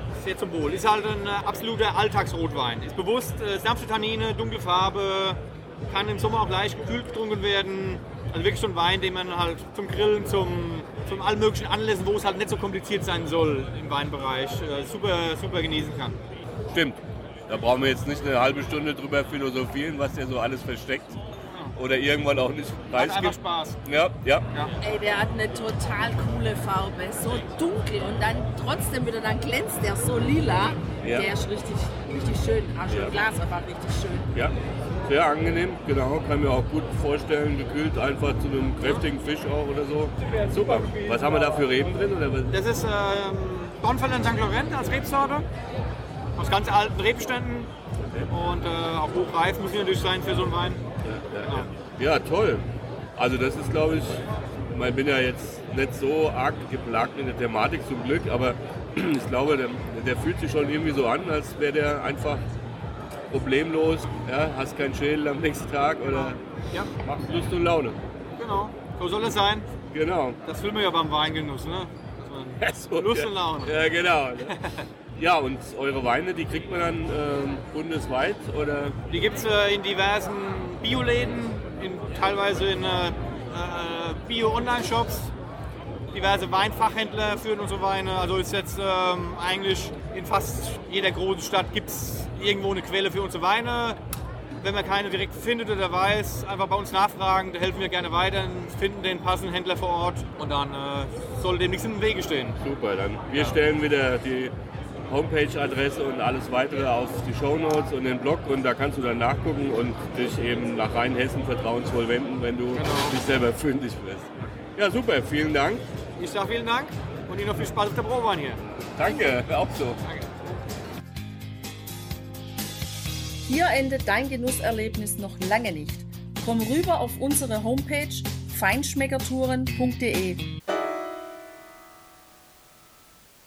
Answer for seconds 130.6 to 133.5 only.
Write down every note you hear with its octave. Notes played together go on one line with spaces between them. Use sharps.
D#4 E4 F#4 G#4 D5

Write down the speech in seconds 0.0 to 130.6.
sehr zum Wohl. Ist halt ein äh, absoluter Alltagsrotwein. Ist bewusst, äh, sanfte Tannine, dunkle Farbe, kann im Sommer auch leicht gekühlt getrunken werden. Also wirklich so ein Wein, den man halt zum Grillen, zum, zum allen möglichen Anlässen, wo es halt nicht so kompliziert sein soll im Weinbereich, äh, super, super genießen kann. Stimmt. Da brauchen wir jetzt nicht eine halbe Stunde drüber philosophieren, was der so alles versteckt. Oder irgendwann auch nicht Hat einfach preisgibt. Spaß. Ja, ja. Ey, der hat eine total coole Farbe. So dunkel und dann trotzdem wieder, dann glänzt der so lila. Ja. Der ist richtig, richtig schön. Also Ja. im Glas einfach richtig schön. Ja, sehr angenehm, genau. Kann mir auch gut vorstellen, gekühlt einfach zu einem kräftigen Fisch auch oder so. Super. Was haben wir da für Reben drin? Oder was? Das ist ähm, Dornfelder St. Laurent als Rebsorte. Aus ganz alten Rebständen. Und äh, auch hochreif muss natürlich sein für so einen Wein. Ja, toll. Also das ist, glaube ich, ich bin ja jetzt nicht so arg geplagt mit der Thematik zum Glück, aber ich glaube, der, der fühlt sich schon irgendwie so an, als wäre der einfach problemlos, ja, hast keinen Schädel am nächsten Tag oder Ja, macht Lust und Laune. genau. So soll es sein. Genau. Das will man ja beim Weingenuss, ne? Dass man So, Lust ja. und Laune. Ja, genau. Ja, und eure Weine, die kriegt man dann ähm, bundesweit oder? Die gibt es äh, in diversen Bioläden, in, teilweise in äh, äh, Bio-Online-Shops. Diverse Weinfachhändler führen unsere Weine. Also ist jetzt ähm, eigentlich in fast jeder großen Stadt gibt es irgendwo eine Quelle für unsere Weine. Wenn man keine direkt findet oder weiß, einfach bei uns nachfragen, da helfen wir gerne weiter, finden den passenden Händler vor Ort und dann äh, soll dem nichts im Wege stehen. Super, dann wir stellen wieder die Homepage-Adresse und alles weitere auf die Shownotes und den Blog und da kannst du dann nachgucken und dich eben nach Rheinhessen vertrauensvoll wenden, wenn du Genau. dich selber fündig wirst. Ja, super, vielen Dank. Ich sage vielen Dank und Ihnen noch viel Spaß auf der Probewein hier. Danke, auch so. Hier endet dein Genusserlebnis noch lange nicht. Komm rüber auf unsere Homepage feinschmeckertouren.de